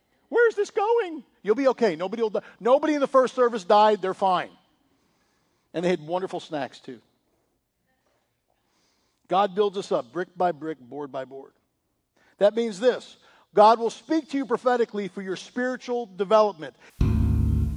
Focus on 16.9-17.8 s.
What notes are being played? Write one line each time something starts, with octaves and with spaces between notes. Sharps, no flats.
G#1 D2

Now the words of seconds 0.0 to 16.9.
Where's this going? You'll be okay. Nobody will die. Nobody in the first service died. They're fine. And they had wonderful snacks too. God builds us up brick by brick, board by board. That means this God will speak to you prophetically for your spiritual development.